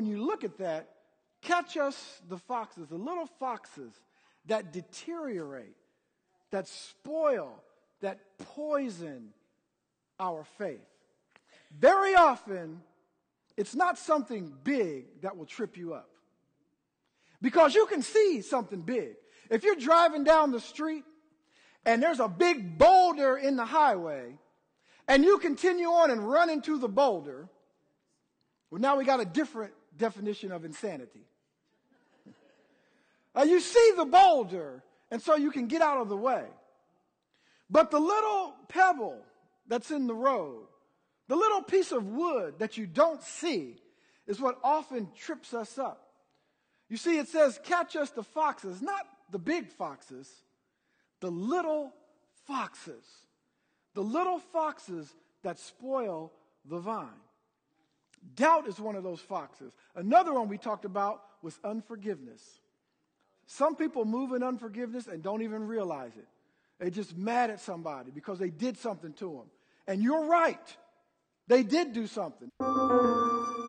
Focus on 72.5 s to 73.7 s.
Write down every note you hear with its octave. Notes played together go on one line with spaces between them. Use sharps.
C4 D6
C4
B3
A#3